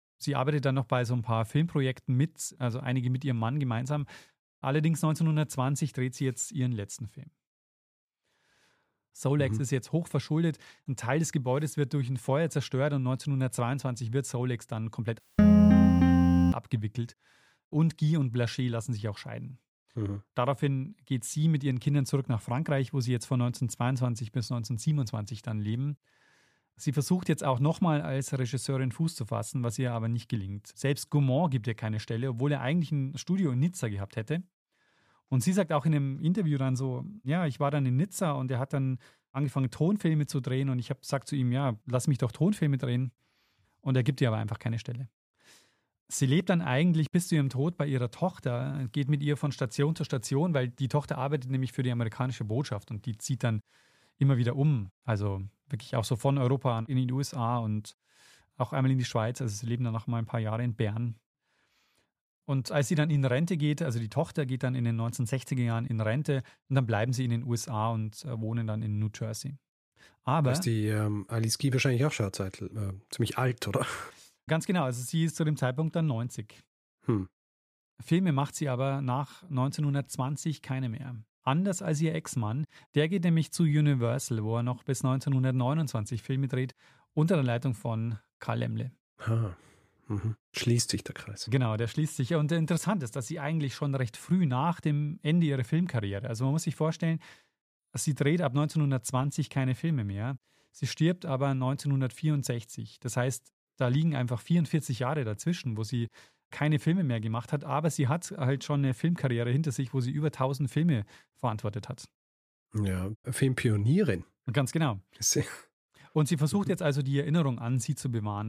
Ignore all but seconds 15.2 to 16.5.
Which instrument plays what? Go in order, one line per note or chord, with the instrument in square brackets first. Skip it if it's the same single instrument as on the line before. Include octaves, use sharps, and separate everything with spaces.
[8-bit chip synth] F2 F3 [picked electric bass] G#3
[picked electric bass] C4
C4